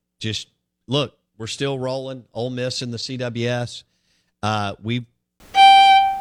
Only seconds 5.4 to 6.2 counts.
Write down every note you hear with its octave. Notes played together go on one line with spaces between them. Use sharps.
G5